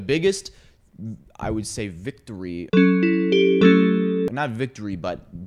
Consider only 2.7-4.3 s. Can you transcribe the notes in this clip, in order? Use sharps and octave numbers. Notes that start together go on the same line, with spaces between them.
F#3 C#4 A4
E4
G4
F#3 A3 C#4 A4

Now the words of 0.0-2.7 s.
biggest, I would say, victory,